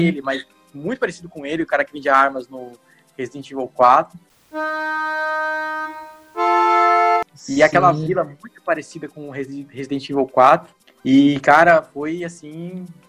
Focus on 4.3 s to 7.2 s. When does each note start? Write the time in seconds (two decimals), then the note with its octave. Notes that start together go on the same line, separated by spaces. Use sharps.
4.54 D#4
6.37 F4 A4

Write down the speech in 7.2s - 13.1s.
Sim. E aquela vila muito parecida com Resident Evil 4. E, cara, foi assim,